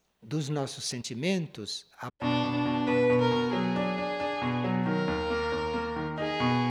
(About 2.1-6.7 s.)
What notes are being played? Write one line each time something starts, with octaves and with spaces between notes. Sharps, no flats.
B2 D4
B2
D4
B2
B2 B4
B2
A#4
B2
F#3 G#4
D4
D4
D4
B2
F#3
D#3 A#4
D#2
A#3
D#2
A#3
D#3
D#4 G#4
B2